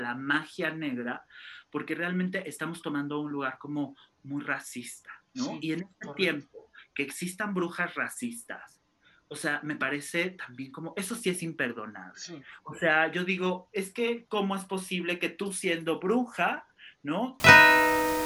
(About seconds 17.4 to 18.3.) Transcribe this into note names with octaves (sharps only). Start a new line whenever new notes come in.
D#4 B4 E5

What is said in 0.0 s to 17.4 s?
la magia negra, porque realmente estamos tomando un lugar como muy racista, ¿no? Sí, y en este correcto. tiempo que existan brujas racistas, o sea, me parece también como, eso sí es imperdonable. Sí. O sea, yo digo, es que, ¿cómo es posible que tú siendo bruja, ¿no?